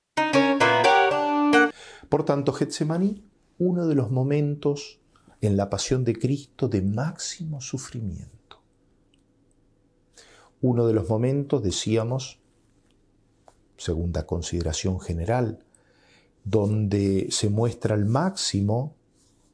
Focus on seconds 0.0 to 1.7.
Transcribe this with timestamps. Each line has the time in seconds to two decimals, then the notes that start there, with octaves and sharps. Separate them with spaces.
0.17 D#4
0.33 C#4 A#4 C#5
0.60 A#2 A#3 B3 E4
0.84 G4 A#4 C#5 F#5
1.11 D4
1.53 A#3 F#5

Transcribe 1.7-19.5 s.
Por tanto, Getsemaní, uno de los momentos en la pasión de Cristo de máximo sufrimiento uno de los momentos, decíamos, segunda consideración general, donde se muestra al máximo